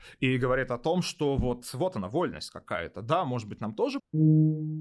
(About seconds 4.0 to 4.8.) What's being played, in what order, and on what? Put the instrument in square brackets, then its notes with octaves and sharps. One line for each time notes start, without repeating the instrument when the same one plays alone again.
[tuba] D#3